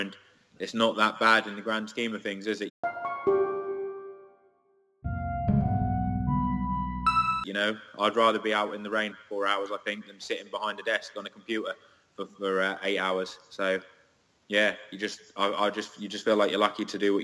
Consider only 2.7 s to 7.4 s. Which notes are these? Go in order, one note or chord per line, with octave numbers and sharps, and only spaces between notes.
F5
C#6
G4
C2 F2 A#2 F5
F#1 F#2 C#3 G3 G#3
D#1 B1 G#2 F#5
D3 G3 B3 B5
E6